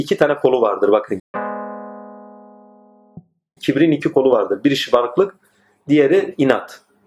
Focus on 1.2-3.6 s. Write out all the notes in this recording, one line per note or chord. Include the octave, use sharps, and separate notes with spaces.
G#3 B3 C5 D5